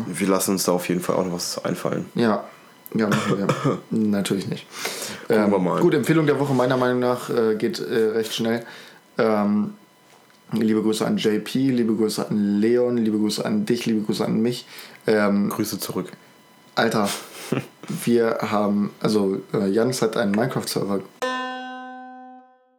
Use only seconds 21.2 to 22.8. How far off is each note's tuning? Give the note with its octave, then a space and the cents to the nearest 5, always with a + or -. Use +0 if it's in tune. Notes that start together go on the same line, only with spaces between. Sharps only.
C4 -45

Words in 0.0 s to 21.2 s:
Wir lassen uns da auf jeden Fall auch noch was einfallen. Ja. Ja. Natürlich nicht. Gucken Ähm, wir mal. Gut, Empfehlung der Woche meiner Meinung nach äh, geht äh, recht schnell. Ähm, liebe Grüße an JP, liebe Grüße an Leon, liebe Grüße an dich, liebe Grüße an mich. Ähm, Grüße zurück. Alter, wir haben, also äh, Jans hat einen Minecraft-Server